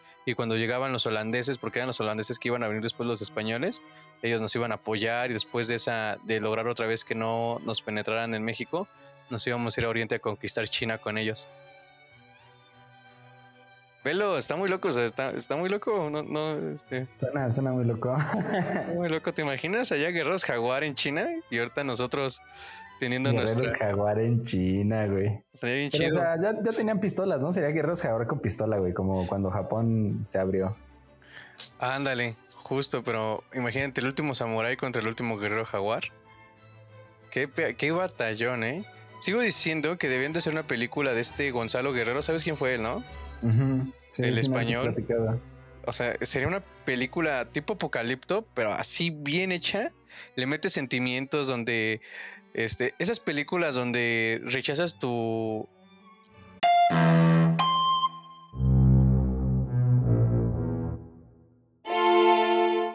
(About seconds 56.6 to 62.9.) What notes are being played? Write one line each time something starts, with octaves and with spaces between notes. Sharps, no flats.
F5
E2
C6
C2
B2
A#1
E2
A3 F4 A4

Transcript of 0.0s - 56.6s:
y cuando llegaban los holandeses, porque eran los holandeses que iban a venir después los españoles, ellos nos iban a apoyar y después de esa, de lograr otra vez que no nos penetraran en México, nos íbamos a ir a Oriente a conquistar China con ellos. Velo, está muy loco, o sea, está, está muy loco, no, no, este. Suena, suena muy loco. muy loco, ¿te imaginas allá guerreros jaguar en China? Y ahorita nosotros teniendo guerreros nuestra... jaguar en China, güey. Estaría bien Pero, chido. o sea, ya, ya tenían pistolas, ¿no? Sería guerreros jaguar con pistola, güey, como cuando Japón se abrió. Ándale, justo, pero imagínate el último samurái contra el último guerrero jaguar. Qué, qué batallón, ¿eh? Sigo diciendo que debían de hacer una película de este Gonzalo Guerrero. ¿Sabes quién fue él, no? Sí, El sí español. O sea, sería una película tipo apocalipto, pero así bien hecha. Le metes sentimientos donde. Este, esas películas donde rechazas tu.